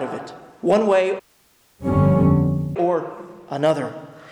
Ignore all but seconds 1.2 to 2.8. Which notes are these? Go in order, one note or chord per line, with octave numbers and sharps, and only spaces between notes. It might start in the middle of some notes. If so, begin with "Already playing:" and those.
G1 F2 D3 G3 C#4